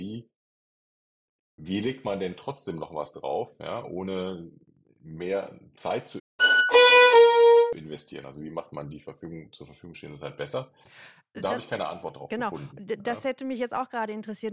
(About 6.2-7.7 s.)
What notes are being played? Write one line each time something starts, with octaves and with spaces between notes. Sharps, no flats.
F#6
B4
A#4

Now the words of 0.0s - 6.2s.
wie wie legt man denn trotzdem noch was drauf, ja, ohne mehr Zeit zu